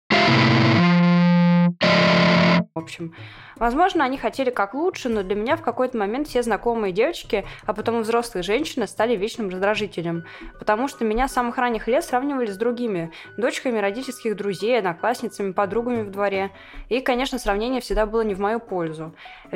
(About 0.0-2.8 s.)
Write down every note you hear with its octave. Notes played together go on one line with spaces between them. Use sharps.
G#3 F4 G4 E5 F5
A2 C3 A#3 E4
F3
F3 A3 D5 D#5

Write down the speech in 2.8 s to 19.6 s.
общем. Возможно, они хотели как лучше, но для меня в какой-то момент все знакомые девочки, а потом и взрослые женщины стали вечным раздражителем, потому что меня с самых ранних лет сравнивали с другими, дочками родительских друзей, одноклассницами, подругами в дворе. И, конечно, сравнение всегда было не в мою пользу. В